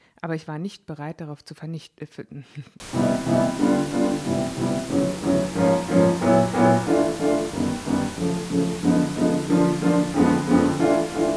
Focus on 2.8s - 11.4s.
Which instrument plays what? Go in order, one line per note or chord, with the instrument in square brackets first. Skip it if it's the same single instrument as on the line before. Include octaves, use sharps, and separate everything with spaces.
[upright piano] C3 E3 G3 B3 D#4
C3 E3 G3 B3 D#4
D3 G3 B3 D4 F4
D3 G3 B3 D4 F4
C3 E3 G3 B3
C3 E3 G3 B3
E2 C#3 F#3
E2 C#3 F#3
G#2 F3 A#3 C#4 F4
G#2 F3 A#3 C#4 F4
A#2 F#3 B3 E4
A#2 F#3 B3 E4
E3 A3 D4 F4
E3 A3 D4 F4
F#2 D#3 G3 B3
F#2 D#3 G3 B3
C#3 F3 A3
C#3 F3 A3
D3 F3 G#3 B3 D#4
D3 F3 G#3 B3 D#4
D3 F3 A#3 D4 F4
D3 F3 A#3 D4 F4
F2 D3 F3 G#3 B3
F2 D3 F3 G#3 B3
E3 A3 D4 F4
E3 A3 D4 F4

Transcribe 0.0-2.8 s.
Aber ich war nicht bereit, darauf zu vernichten, äh,